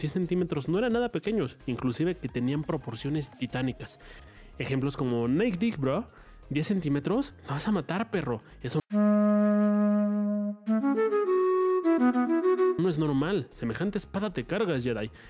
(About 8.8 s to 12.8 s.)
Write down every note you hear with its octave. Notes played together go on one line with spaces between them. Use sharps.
G#3
A3
C#4
A4
G#4
F#4
E4
B3
B3
E4
F#4
F#4